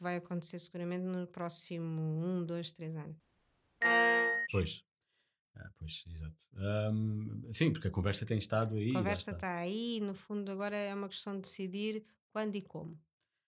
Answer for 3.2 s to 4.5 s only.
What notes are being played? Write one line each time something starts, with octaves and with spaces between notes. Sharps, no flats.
F3 A#3 A#6